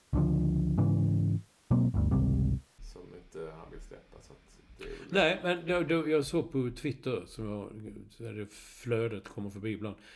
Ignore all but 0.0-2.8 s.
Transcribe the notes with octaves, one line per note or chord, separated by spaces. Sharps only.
C#2 D3 F3
G#2 C#3 E3
B2 F#3 A#3 C4
G1 D2
G#1 C#2 C3 G3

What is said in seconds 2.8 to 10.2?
Som inte han vill släppa. Så att det är Nej, men då, då, jag såg på Twitter, som jag, där det flödet kommer förbi ibland.